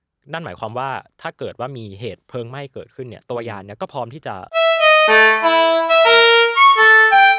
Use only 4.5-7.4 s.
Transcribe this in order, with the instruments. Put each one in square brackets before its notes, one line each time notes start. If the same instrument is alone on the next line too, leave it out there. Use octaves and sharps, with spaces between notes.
[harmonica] E5
D#5
A3
E4
E5
A#4
C#6
A4
G5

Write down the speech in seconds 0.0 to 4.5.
นั่นหมายความว่าถ้าเกิดว่ามีเหตุเพลิงไหม้เกิดขึ้นเนี่ย ตัวยานเนี่ยก็พร้อมที่จะ